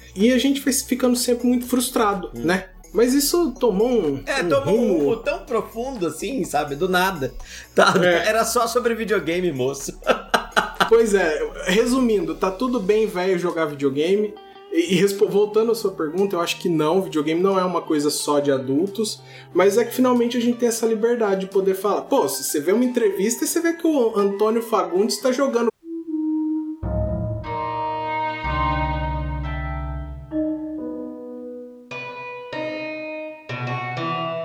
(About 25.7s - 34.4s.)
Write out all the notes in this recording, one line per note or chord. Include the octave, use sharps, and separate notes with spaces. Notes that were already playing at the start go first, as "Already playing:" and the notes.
E4
D#4
C2 G#2 F3 D#5
E1 A2
A#2 A#3 D#4
C2 D3 F3 G4 C5
E5 G5 A5
D#4 D5 D#5
B3
B4
D#4
B2
F#4
E3